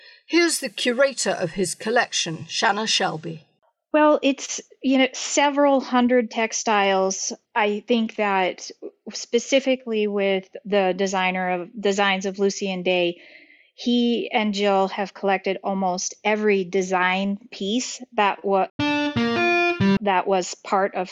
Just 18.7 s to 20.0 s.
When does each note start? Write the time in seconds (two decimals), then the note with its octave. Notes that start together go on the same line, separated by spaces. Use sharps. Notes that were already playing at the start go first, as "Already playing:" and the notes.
18.80 D4
19.17 A#3
19.36 F4
19.81 G3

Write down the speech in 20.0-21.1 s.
that was part of